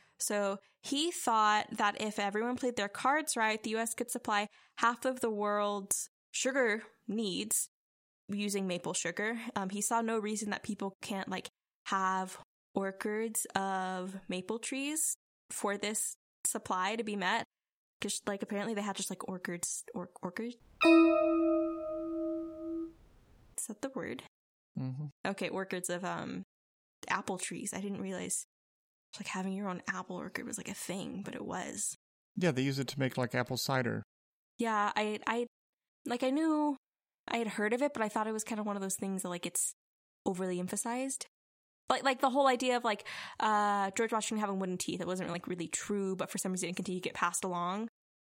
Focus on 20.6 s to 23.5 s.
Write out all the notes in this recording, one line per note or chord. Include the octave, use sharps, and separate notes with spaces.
E4 D#5 D#6 E6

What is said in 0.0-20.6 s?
So he thought that if everyone played their cards right, the US could supply half of the world's sugar needs using maple sugar. Um, he saw no reason that people can't like have orchards of maple trees for this supply to be met. Because like apparently they had just like orchards, or orchards.